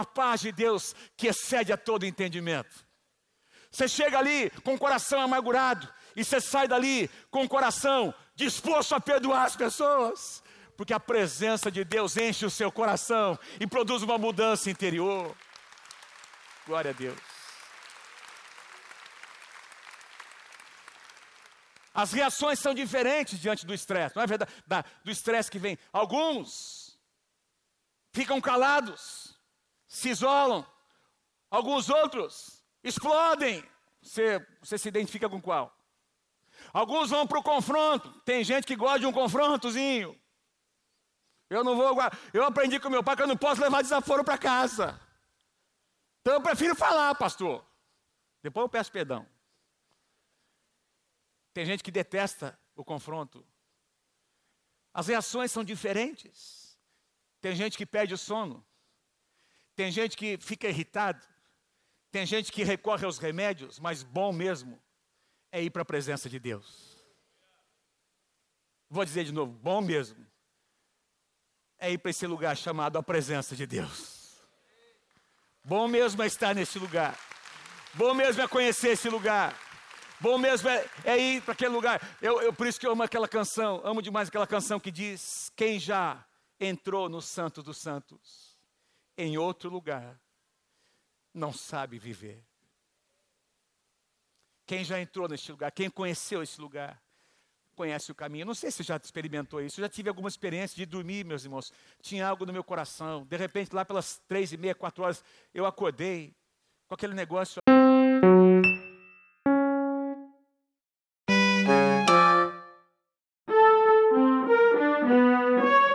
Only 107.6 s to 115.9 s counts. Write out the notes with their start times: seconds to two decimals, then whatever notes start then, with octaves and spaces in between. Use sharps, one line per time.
107.67 C4
108.23 F#3
108.64 E7
109.46 C#4
111.29 G3 B4
111.67 C#3 G#5
112.08 F3 D5 E6
113.52 A4
114.12 C4
114.46 A#4
114.77 D4
115.07 B3
115.62 C#5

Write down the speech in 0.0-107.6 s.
a paz de Deus que excede a todo entendimento. Você chega ali com o coração amargurado e você sai dali com o coração disposto a perdoar as pessoas, porque a presença de Deus enche o seu coração e produz uma mudança interior. Glória a Deus. As reações são diferentes diante do estresse, não é verdade? Da, do estresse que vem. Alguns ficam calados, se isolam. Alguns outros explodem. Você, você se identifica com qual? Alguns vão para o confronto. Tem gente que gosta de um confrontozinho. Eu não vou. Eu aprendi com meu pai que eu não posso levar desaforo para casa. Então eu prefiro falar, pastor. Depois eu peço perdão. Tem gente que detesta o confronto. As reações são diferentes. Tem gente que perde o sono. Tem gente que fica irritado. Tem gente que recorre aos remédios, mas bom mesmo é ir para a presença de Deus. Vou dizer de novo, bom mesmo é ir para esse lugar chamado a presença de Deus. Bom mesmo é estar nesse lugar. Bom mesmo é conhecer esse lugar. Bom mesmo é, é ir para aquele lugar. Eu, eu, por isso que eu amo aquela canção, amo demais aquela canção que diz: Quem já entrou no Santo dos Santos, em outro lugar, não sabe viver. Quem já entrou neste lugar, quem conheceu esse lugar, conhece o caminho. Não sei se já experimentou isso. Eu já tive alguma experiência de dormir, meus irmãos. Tinha algo no meu coração. De repente, lá pelas três e meia, quatro horas, eu acordei com aquele negócio